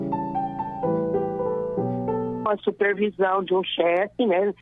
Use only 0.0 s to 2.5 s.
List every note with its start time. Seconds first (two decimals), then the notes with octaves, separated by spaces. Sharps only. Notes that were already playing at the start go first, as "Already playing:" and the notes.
Already playing: C#3 E3 G3
0.12 A5
0.35 G5
0.59 A5
0.83 A2 E3 G3 B4
1.14 G4
1.39 B4
1.45 A4
1.77 B2 F#3 G4
2.08 A4